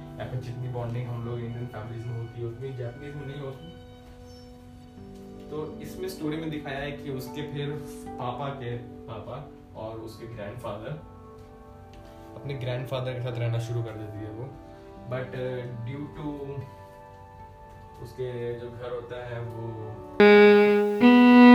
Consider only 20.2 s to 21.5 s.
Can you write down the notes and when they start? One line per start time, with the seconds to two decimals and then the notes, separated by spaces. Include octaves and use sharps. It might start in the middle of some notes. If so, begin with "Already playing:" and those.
Already playing: G#3
21.01 B3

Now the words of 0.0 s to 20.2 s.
या फिर जितनी बॉन्डिंग हम लोग इंडियन फैमिलीज़ में होती है, उतनी जापानीज में नहीं होती। तो इसमें स्टोरी में दिखाया है कि उसके फिर पापा के पापा और उसके ग्रैंडफादर अपने ग्रैंडफादर के साथ रहना शुरू कर देती है वो। बट ड्यू टू उसके जो घर होता है, वो